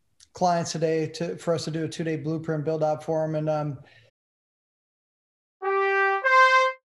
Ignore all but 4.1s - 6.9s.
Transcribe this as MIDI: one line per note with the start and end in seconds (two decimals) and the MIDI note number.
5.63 6.16 67
6.24 6.65 72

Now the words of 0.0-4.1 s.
clients today to for us to do a two day blueprint build out for them, and um,